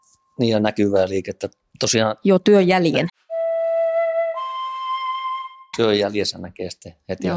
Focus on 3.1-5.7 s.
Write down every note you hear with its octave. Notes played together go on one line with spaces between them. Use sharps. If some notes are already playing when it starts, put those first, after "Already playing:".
E5
C6